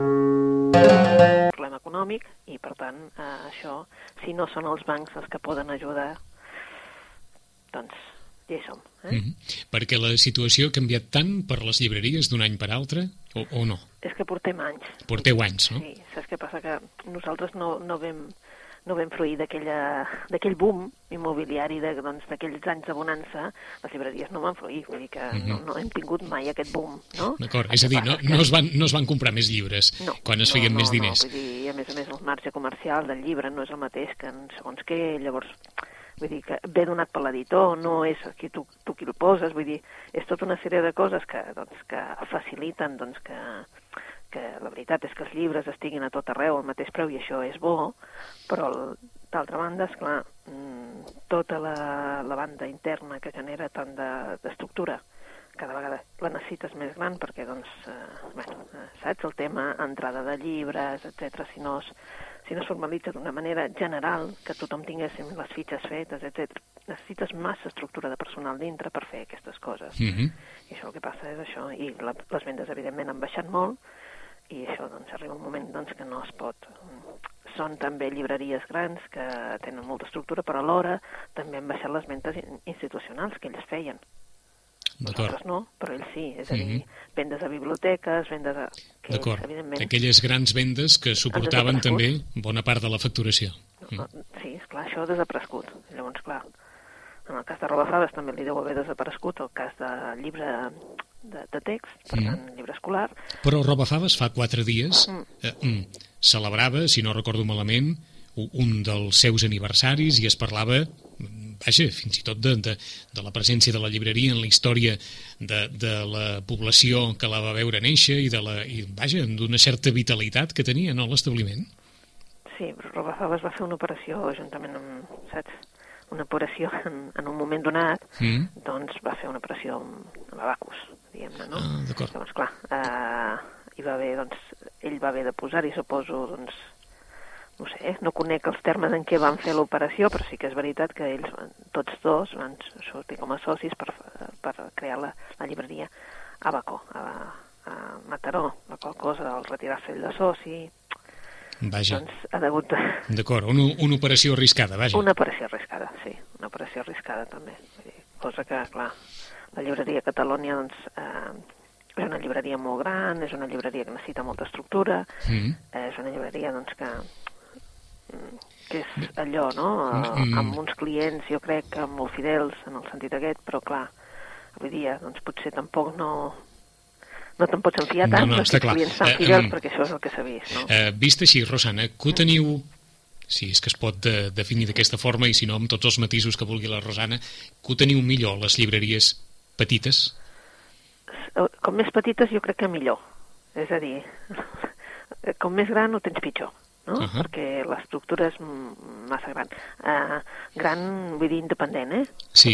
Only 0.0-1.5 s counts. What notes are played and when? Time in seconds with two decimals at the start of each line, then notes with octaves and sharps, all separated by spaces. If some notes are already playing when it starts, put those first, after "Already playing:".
Already playing: C#3
0.74 F3
0.84 G#3
0.89 F#3
1.04 F3
1.19 F3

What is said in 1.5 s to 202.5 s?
problema econòmic i, per tant, uh, això, si no són els bancs els que poden ajudar, doncs hi som. Eh? Mm -hmm. Perquè la situació ha canviat tant per les llibreries d'un any per altre, o, o no? És que portem anys. Porteu anys, no? Sí, saps què passa? Que nosaltres no, no vam no vam fruir d'aquell boom immobiliari doncs, d'aquells doncs, anys de bonança, les llibreries no van fruir, vull dir que mm -hmm. no, no hem tingut mai aquest boom, no? D'acord, és a dir, no, no, es van, no es van comprar més llibres no, quan es feien no, més diners. No, vull dir, a més a més el marge comercial del llibre no és el mateix que en segons què, llavors vull dir que ve donat per l'editor, no és aquí tu, tu qui el poses, vull dir, és tota una sèrie de coses que, doncs, que faciliten doncs, que, que la veritat és que els llibres estiguin a tot arreu al mateix preu i això és bo, però d'altra banda, és clar, tota la, la banda interna que genera tant d'estructura de, cada vegada la necessites més gran perquè, doncs, eh, bueno, saps, el tema entrada de llibres, etc. si no es, si no es formalitza d'una manera general, que tothom tinguéssim les fitxes fetes, etc. Necessites massa estructura de personal dintre per fer aquestes coses. Mm -hmm. I això el que passa és això. I la, les vendes, evidentment, han baixat molt i això, doncs, arriba un moment doncs, que no es pot... Són també llibreries grans que tenen molta estructura, però alhora també han baixat les vendes institucionals que ells feien. Nosaltres no, però ells sí, és a dir, mm -hmm. vendes a biblioteques, vendes a... D'acord, aquelles grans vendes que suportaven també bona part de la facturació. No, mm. Sí, esclar, això ha desaparegut. Llavors, clar, en el cas de Robafades també li deu haver desaparegut el cas de llibre de, de text, per mm. tant, llibre escolar. Però Robafaves fa quatre dies mm. eh, mm, celebrava, si no recordo malament, un dels seus aniversaris i es parlava vaja, fins i tot de, de, de la presència de la llibreria en la història de, de la població que la va veure néixer i, de la, i vaja, d'una certa vitalitat que tenia no, l'establiment. Sí, Robafabas va fer una operació juntament amb, saps, una operació en, en un moment donat, mm. doncs va fer una operació amb, amb Abacus, diguem-ne, no? Ah, d'acord. Llavors, clar, eh, hi va haver, doncs, ell va haver de posar-hi, suposo, doncs, no sé, no conec els termes en què van fer l'operació, però sí que és veritat que ells, tots dos, van sortir com a socis per, per crear la, la llibreria. a Bacó, a, a Mataró, la qual cosa, al retirar-se ell de soci, Vaja, doncs ha degut de... d'acord, una, una operació arriscada, vaja. Una operació arriscada, sí, una operació arriscada també. Cosa que, clar, la llibreria Catalònia, doncs, eh, és una llibreria molt gran, és una llibreria que necessita molta estructura, Mm. eh, és una llibreria, doncs, que, que és allò, no?, Mm. eh, amb uns clients, jo crec, que molt fidels en el sentit aquest, però, clar, avui dia, doncs, potser tampoc no, no te'n pots enfiar No, tant no, d'aquests està clar. clients tan Eh, fidels, em- perquè això és el que s'ha vist, no? Eh, vist així, Rosana, que ho teniu, si és que es pot de, definir d'aquesta forma, i si no, amb tots els matisos que vulgui la Rosana, que ho teniu millor, les llibreries petites? Eh, com més petites jo crec que millor. És a dir, com més gran ho tens pitjor, no? Ahà. Perquè l'estructura és massa gran. Uh, gran, vull dir, independent, eh? Sí.